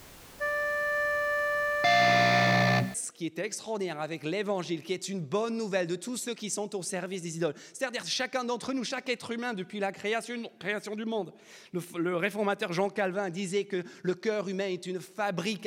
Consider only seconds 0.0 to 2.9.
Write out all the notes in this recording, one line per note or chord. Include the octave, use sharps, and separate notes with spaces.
D5
B1 F5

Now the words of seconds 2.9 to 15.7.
ce qui est extraordinaire avec l'évangile, qui est une bonne nouvelle de tous ceux qui sont au service des idoles, c'est-à-dire chacun d'entre nous, chaque être humain depuis la création, du monde. Le, le réformateur Jean Calvin disait que le cœur humain est une fabrique